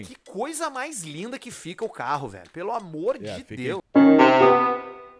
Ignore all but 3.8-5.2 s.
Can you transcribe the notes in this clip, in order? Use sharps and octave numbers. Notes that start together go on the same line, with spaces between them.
D#3 C#4
C3
B3 G4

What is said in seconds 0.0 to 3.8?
que coisa mais linda que fica o carro, velho. Pelo amor É, de Deus.